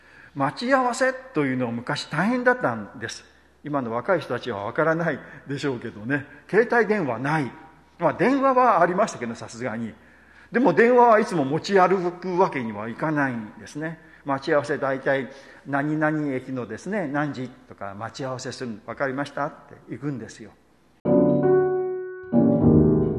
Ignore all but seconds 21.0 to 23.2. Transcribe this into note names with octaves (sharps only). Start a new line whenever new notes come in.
D3 F#3 B3 C#4 D4 F4
F#4
A#2 D3 E3 G3 C#4
E1 A1 D#2 C3 D#3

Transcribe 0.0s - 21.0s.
待ち合わせというのは昔大変だったんです。今の若い人たちはわからないでしょうけどね。携帯電話ない。まあ電話はありましたけどさすがに。でも電話はいつも持ち歩くわけにはいかないんですね。待ち合わせ大体何々駅のですね何時とか待ち合わせする分かりましたって行くんですよ。